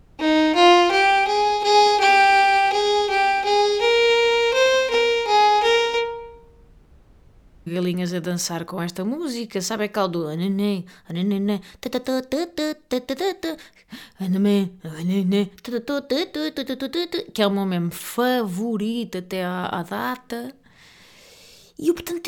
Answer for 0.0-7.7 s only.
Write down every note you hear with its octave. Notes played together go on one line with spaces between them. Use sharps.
D#4
F4
G4
G#4
G#4
G4
G#4
G4
G#4
A#4
C5
A#4
G#4
A#4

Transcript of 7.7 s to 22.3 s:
galinhas a dançar com esta música, sabe aquela do que é o meu meme favorito até à, à data. E eu, portanto,